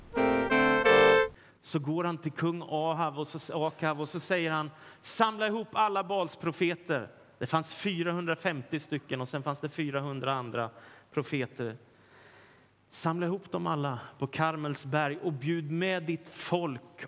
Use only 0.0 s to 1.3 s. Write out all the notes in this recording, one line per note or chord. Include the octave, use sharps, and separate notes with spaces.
A#2 A3 C4 G4 A#4
D3 A3 C4 A4 C5
D3 G3 A#3 A4 C5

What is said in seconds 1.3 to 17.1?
Så går han till kung Ahav och så, Akav och så säger han samla ihop alla Bals profeter. Det fanns 450 stycken och sen fanns det 400 andra profeter Samla ihop dem alla på Karmels berg och bjud med ditt folk,